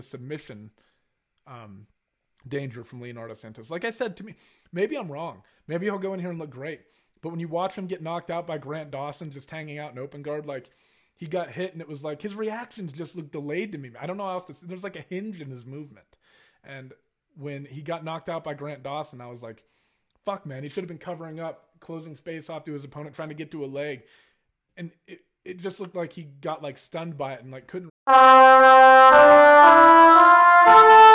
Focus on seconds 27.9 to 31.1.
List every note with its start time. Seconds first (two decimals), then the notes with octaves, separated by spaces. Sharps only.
28.08 C4
28.60 C4
29.12 D4
29.63 E4
30.15 F4
30.67 A4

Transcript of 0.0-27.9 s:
submission um, danger from Leonardo Santos. Like I said to me, maybe I'm wrong. Maybe he'll go in here and look great. But when you watch him get knocked out by Grant Dawson just hanging out in open guard, like he got hit and it was like his reactions just looked delayed to me. I don't know how else to. There's like a hinge in his movement. And when he got knocked out by Grant Dawson, I was like, fuck, man, he should have been covering up, closing space off to his opponent, trying to get to a leg. And it, it just looked like he got like stunned by it and like couldn't